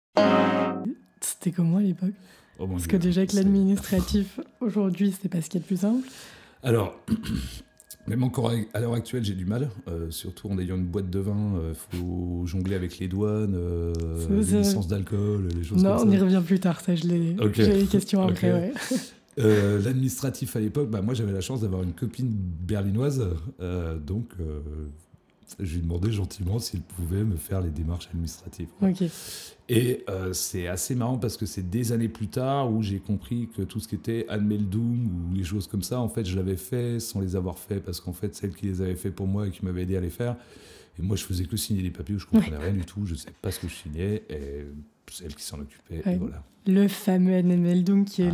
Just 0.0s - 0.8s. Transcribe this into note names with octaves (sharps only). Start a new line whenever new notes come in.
G#2 F#3 G#3 C4 C#4 D#4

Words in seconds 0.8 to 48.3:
c'était comment à l'époque? Oh Parce que déjà que l'administratif, aujourd'hui, c'est pas ce qui est le plus simple. Alors, même encore à l'heure actuelle, j'ai du mal. Euh, surtout en ayant une boîte de vin, il euh, faut jongler avec les douanes, euh, les licences d'alcool, les choses non, comme ça. Non, on y revient plus tard, ça, je l'ai. J'ai les questions après, ouais. L'administratif à l'époque, bah, moi j'avais la chance d'avoir une copine berlinoise, donc je lui demandais gentiment s'il pouvait me faire les démarches administratives. Et euh, c'est assez marrant parce que c'est des années plus tard où j'ai compris que tout ce qui était Anmeldung ou les choses comme ça, en fait, je l'avais fait sans les avoir fait parce qu'en fait, celle qui les avait fait pour moi et qui m'avait aidé à les faire, et moi, je faisais que signer des papiers où je comprenais rien du tout, je ne savais pas ce que je signais, et celle qui s'en occupait, et voilà. Le fameux Anmeldung qui est ah.